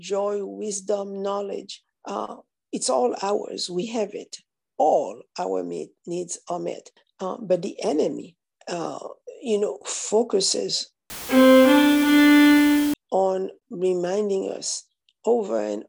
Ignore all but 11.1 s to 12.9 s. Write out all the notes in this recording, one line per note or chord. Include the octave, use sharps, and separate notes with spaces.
C4
D4
D4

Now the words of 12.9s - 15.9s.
on reminding us over and